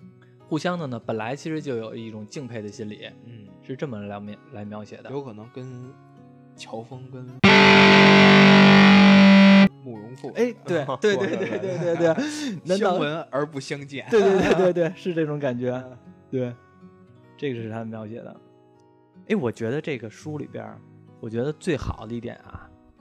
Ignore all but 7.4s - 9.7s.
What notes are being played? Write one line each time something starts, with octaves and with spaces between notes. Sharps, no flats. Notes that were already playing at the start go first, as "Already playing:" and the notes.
G3 A4